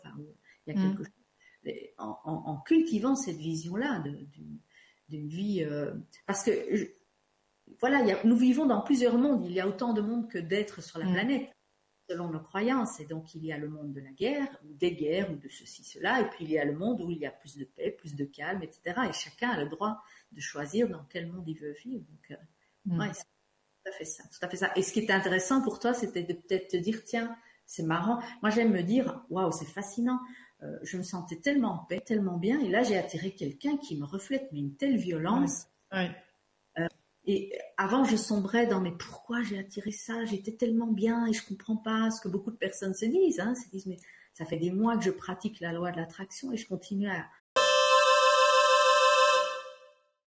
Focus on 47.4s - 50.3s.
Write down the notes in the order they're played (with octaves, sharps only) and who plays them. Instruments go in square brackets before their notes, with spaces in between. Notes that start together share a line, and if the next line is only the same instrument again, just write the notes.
[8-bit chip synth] C5 D5 E6